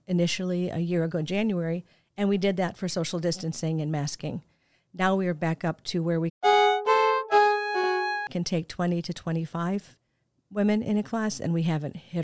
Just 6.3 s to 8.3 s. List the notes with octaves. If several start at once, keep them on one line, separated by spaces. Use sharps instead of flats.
G#4 F#5
A4 C5
G#4 E5 G#5
F#4